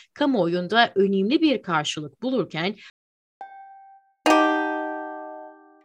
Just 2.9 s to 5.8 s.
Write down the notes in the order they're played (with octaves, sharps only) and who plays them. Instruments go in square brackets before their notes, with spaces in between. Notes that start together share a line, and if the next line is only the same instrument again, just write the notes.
[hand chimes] G5
[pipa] D#4 G4 [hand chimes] D#5 F#5 A5